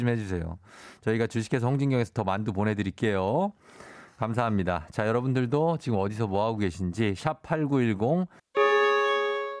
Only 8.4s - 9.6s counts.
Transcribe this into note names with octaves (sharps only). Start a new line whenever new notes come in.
G#4 C#5